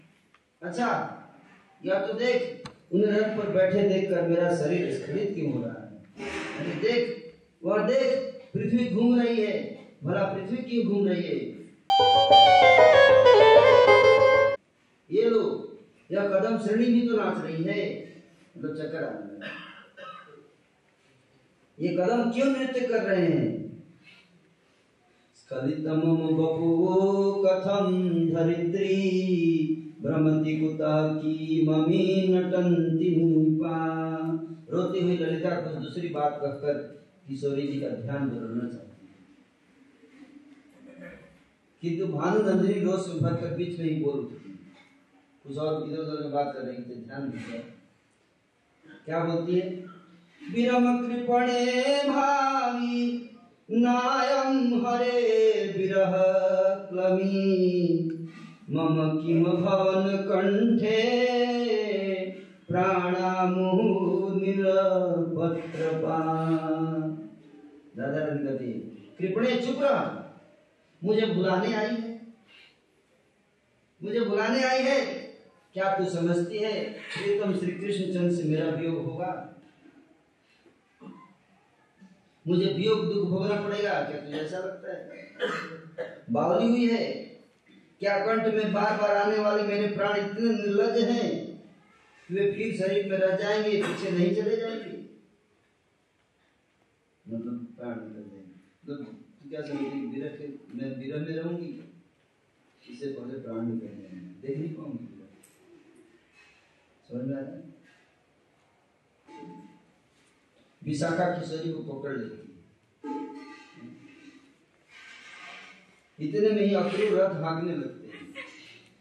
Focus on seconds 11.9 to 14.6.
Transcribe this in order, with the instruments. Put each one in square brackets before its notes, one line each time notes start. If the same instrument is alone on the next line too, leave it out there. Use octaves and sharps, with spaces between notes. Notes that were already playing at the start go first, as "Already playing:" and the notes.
Already playing: [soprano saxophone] G5
[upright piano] B4
C#5
[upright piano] D5 [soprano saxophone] G5
[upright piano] C#5 [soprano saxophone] F#5
[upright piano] C5 [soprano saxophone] F5
[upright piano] B4 [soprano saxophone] D#5
[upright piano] C5 [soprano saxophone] C#5
[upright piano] C5
[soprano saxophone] B4 [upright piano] C5
[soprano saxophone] G#4
[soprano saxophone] A4 [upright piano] D5
[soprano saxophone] A#4 [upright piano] D5
[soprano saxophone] C5
[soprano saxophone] B4 [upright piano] C#5
[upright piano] G#4 [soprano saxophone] C5
[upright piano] A4 [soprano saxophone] C5
[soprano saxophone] C5 [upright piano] C#5
[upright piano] C#5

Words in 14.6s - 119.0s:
ये लो, यह कदम श्रेणी भी तो नाच रही है। मतलब चक्कर आ रहा है। ये कदम क्यों नृत्य कर रहे हैं? स्खलितम बपुवो कथम धरित्री भ्रमति कुतः की ममी नटंती मूपा। रोती हुई ललिता कुछ दूसरी बात कहकर किशोरी जी का ध्यान बदलना चाहती है। किंतु भानु नंदिनी रोष में भर कर बीच में ही बोल उठती कुछ और इधर उधर में बात कर रही थी, ध्यान दीजिए। क्या बोलती है? विरम कृपणे भावी नायम हरे विरह क्लमी मम किम भवन कंठे दादा कहती कृपणे चुप रहा। मुझे बुलाने आई है। मुझे बुलाने आई है। क्या तू समझती है? प्रीतम श्री कृष्ण चंद्र से मेरा वियोग होगा। मुझे वियोग दुख भोगना पड़ेगा, क्या तुझे ऐसा लगता है? बावली हुई है। क्या कंठ में बार बार आने वाले मेरे प्राण इतने निर्लज हैं? वे फिर शरीर में रह जाएँगे, पीछे नहीं चले जाएँगे। मतलब प्राण निकल जाएँगे। तू क्या समझेगी विरह मैं विरह में रहूँगी इससे पहले प्राण निकल जाएँगे देख नहीं पाऊँगी समझ में आ रहा है? विशाखा किशोरी को पकड़ लेती है। इतने में ही अक्रूर रथ भागने लगते हैं।